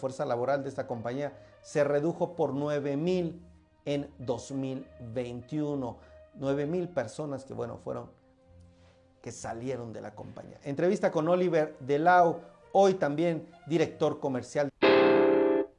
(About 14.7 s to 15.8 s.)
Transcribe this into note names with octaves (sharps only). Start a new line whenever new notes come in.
D4 E4 G4 G#4 C5 E5